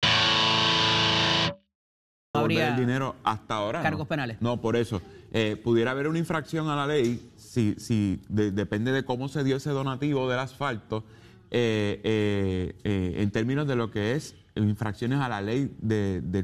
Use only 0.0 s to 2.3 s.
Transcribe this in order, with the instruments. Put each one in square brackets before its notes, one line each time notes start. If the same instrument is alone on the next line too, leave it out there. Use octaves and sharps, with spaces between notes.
[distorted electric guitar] E2 A2